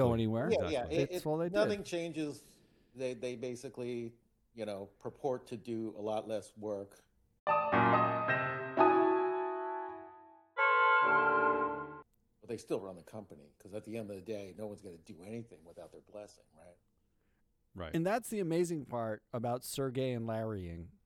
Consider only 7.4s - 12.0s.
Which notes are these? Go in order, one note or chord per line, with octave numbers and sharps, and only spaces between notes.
D5 A5 D#6
F#2 A#2
D#5 A5 D#6
C3 G6 A#6 E7
E4 F#4 G#5 A5 D#6
A4 B4 C#5 A5 C6 F6
D#2 A2 D3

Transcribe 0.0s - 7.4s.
go anywhere. Yeah, yeah. It, That's it- all they did. nothing changes. They they basically you know purport to do a lot less work,